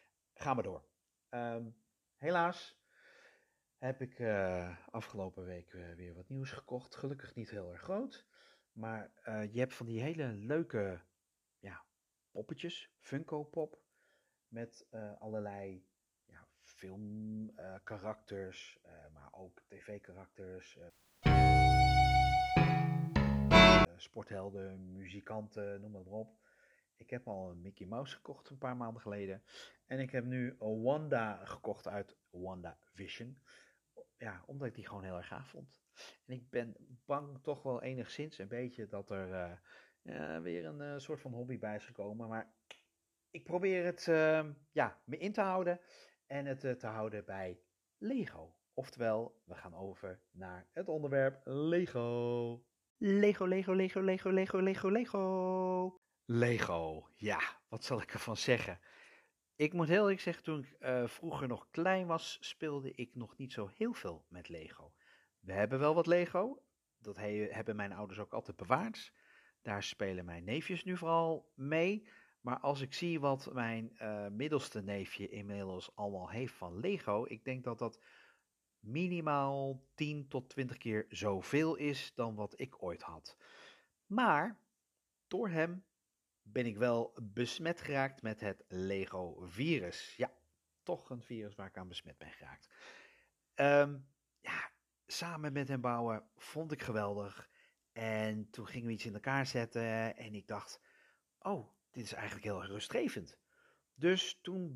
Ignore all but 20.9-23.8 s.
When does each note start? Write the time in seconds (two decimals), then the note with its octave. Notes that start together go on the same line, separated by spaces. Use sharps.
21.26 C2 G2 D#3 F#5
22.56 C#3 E3
23.16 C#2
23.51 G1 D#3 F#3 A3 E4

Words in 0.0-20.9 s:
Ga maar door. Um, helaas heb ik uh, afgelopen week uh, weer wat nieuws gekocht. Gelukkig niet heel erg groot. Maar je hebt van die hele leuke ja, poppetjes, Funko Pop, met allerlei ja, filmkarakters, maar ook tv-karakters,